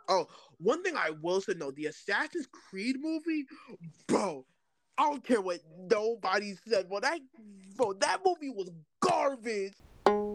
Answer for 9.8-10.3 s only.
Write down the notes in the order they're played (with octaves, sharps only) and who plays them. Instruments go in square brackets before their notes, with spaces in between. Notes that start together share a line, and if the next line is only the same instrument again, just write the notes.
[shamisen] G#3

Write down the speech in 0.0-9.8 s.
Oh, one thing I will say, no, the Assassin's Creed movie, bro. I don't care what nobody said. Well, that, bro, that movie was garbage.